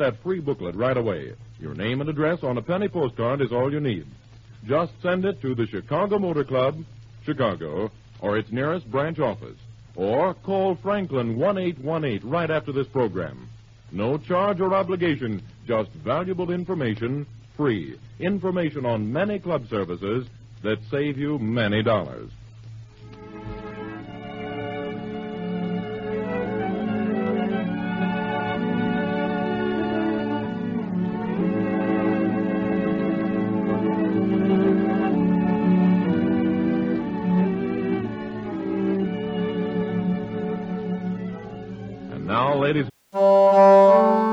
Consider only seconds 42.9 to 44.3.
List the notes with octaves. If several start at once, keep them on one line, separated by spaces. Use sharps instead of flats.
G3
G3
A3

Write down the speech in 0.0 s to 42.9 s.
that free booklet right away. Your name and address on a penny postcard is all you need. Just send it to the Chicago Motor Club, Chicago, or its nearest branch office. Or call Franklin 1818 right after this program. No charge or obligation, just valuable information, free. Information on many club services that save you many dollars. Ladies